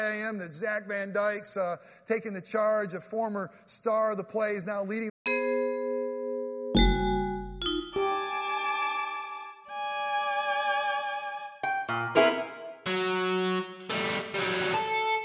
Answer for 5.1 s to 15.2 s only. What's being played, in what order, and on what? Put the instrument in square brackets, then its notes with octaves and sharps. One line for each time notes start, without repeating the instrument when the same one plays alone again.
[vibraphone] B3 G#4 C5
[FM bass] F#1 [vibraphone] G3 F#4 G#5
[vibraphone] D#4 F4
[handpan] G4 [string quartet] G#5 A5 D6
[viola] D5 G#5
[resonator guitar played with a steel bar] G5
A#2
B3 C4 E4 G#4 A#4 B4
[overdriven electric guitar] F#3
G3 A3
F#3 G3
A4